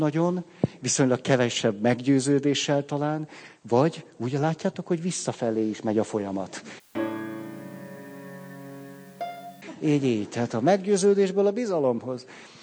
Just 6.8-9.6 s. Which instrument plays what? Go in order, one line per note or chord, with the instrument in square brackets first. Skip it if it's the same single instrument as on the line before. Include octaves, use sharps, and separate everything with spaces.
[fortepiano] A2 [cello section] C#3 F#3 G3 [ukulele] D4 C#5
[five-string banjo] F5